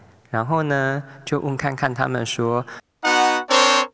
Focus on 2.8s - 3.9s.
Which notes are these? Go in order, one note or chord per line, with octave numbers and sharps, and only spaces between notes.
B3 D#4 F#4 F#5
C4 D4 A#4 C5 C#5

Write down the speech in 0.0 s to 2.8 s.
然后呢，就问看看他们说